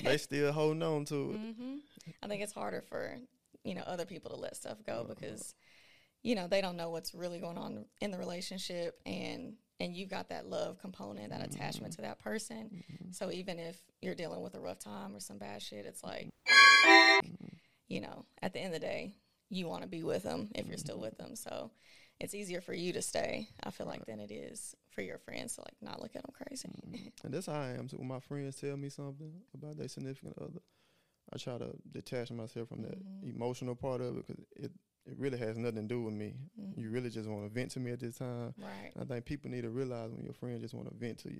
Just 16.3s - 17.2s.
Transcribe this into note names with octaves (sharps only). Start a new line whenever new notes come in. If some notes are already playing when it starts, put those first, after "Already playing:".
C#6 G6 G#6 C7 D7
E4 G4 A#6 C7